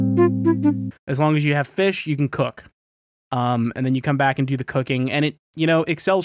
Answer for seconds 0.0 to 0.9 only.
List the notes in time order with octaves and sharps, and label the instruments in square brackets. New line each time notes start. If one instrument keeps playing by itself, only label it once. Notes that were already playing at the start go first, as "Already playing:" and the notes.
Already playing: [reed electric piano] A2 G3 C4
[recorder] F4
E4
D4